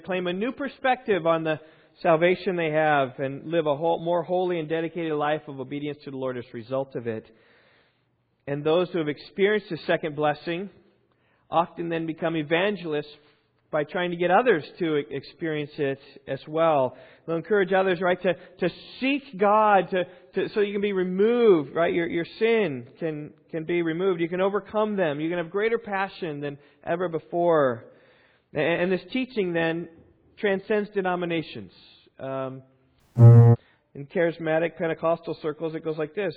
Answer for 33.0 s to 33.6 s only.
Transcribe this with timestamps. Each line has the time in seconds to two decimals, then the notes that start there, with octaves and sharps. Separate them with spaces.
33.18 A#2